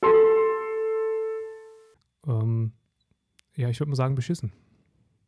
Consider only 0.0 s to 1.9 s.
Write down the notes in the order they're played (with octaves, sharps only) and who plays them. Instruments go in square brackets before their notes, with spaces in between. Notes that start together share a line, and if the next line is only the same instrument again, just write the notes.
[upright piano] A4 C6